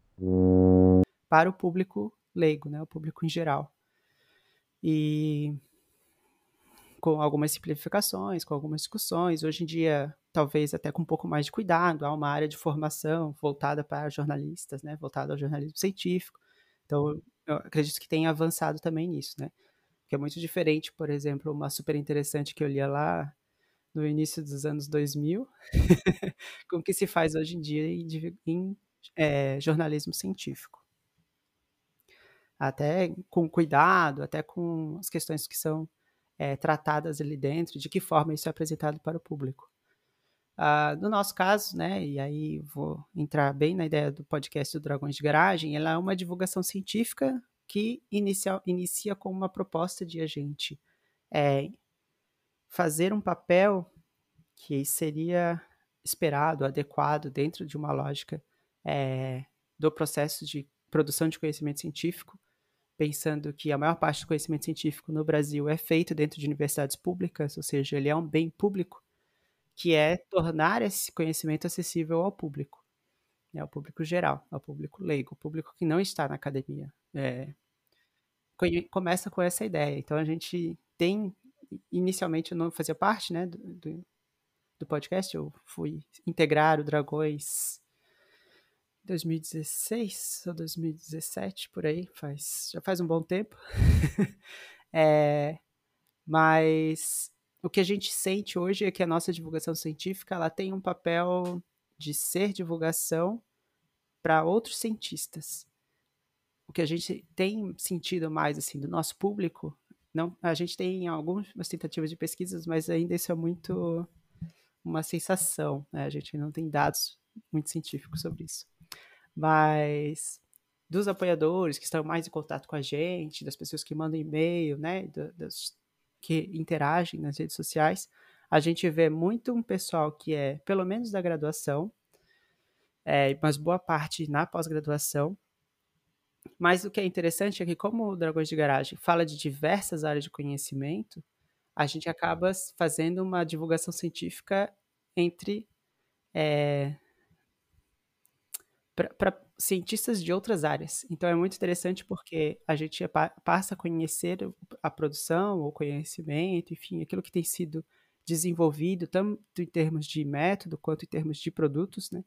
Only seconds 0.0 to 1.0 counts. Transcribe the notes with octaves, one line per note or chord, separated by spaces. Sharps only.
F#2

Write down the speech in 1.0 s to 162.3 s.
para o público leigo, né, o público em geral. E com algumas simplificações, com algumas discussões. Hoje em dia, talvez até com um pouco mais de cuidado, há uma área de formação voltada para jornalistas, né, voltada ao jornalismo científico. Então, eu acredito que tem avançado também nisso, né? Que é muito diferente, por exemplo, uma super interessante que eu lia lá no início dos anos 2000, com o que se faz hoje em dia em, em é, jornalismo científico. Até com cuidado, até com as questões que são é, tratadas ali dentro, de que forma isso é apresentado para o público. Uh, no nosso caso, né, e aí vou entrar bem na ideia do podcast do Dragões de Garagem, ela é uma divulgação científica que inicia, inicia com uma proposta de a gente é, fazer um papel que seria esperado, adequado dentro de uma lógica é, do processo de produção de conhecimento científico, pensando que a maior parte do conhecimento científico no Brasil é feito dentro de universidades públicas, ou seja, ele é um bem público, que é tornar esse conhecimento acessível ao público, né, ao público geral, ao público leigo, ao público que não está na academia. É, começa com essa ideia. Então a gente tem, inicialmente eu não fazia parte né, do, do, do podcast, eu fui integrar o Dragões 2016 ou 2017, por aí, faz, já faz um bom tempo. é, mas o que a gente sente hoje é que a nossa divulgação científica ela tem um papel de ser divulgação para outros cientistas. O que a gente tem sentido mais assim do nosso público, não, a gente tem algumas tentativas de pesquisas, mas ainda isso é muito uma sensação, né? A gente não tem dados muito científicos sobre isso mas dos apoiadores que estão mais em contato com a gente, das pessoas que mandam e-mail, né, das, que interagem nas redes sociais, a gente vê muito um pessoal que é, pelo menos da graduação, é, mas boa parte na pós-graduação. Mas o que é interessante é que, como o Dragões de Garagem fala de diversas áreas de conhecimento, a gente acaba fazendo uma divulgação científica entre é, para cientistas de outras áreas. Então é muito interessante porque a gente passa a conhecer a produção, o conhecimento, enfim, aquilo que tem sido desenvolvido, tanto em termos de método quanto em termos de produtos, né?